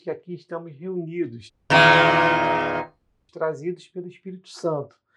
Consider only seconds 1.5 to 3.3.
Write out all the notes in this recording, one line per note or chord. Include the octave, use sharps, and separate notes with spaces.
E2 A#2 D#3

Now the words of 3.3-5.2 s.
trazidos pelo Espírito Santo,